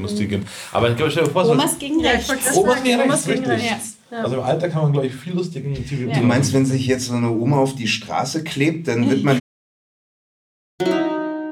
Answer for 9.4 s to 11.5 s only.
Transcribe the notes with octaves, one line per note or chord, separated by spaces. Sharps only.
F#3
E4
D#4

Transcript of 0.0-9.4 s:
lustigen. Aber ich glaube, stell dir vor, so Omas gegen ich rechts. Omas gegen Omas rechts, richtig. rechts. Ja. Also im Alter kann man, glaube ich, viel lustigen zivilen Ja. Du meinst, wenn sich jetzt so eine Oma auf die Straße klebt, dann wird man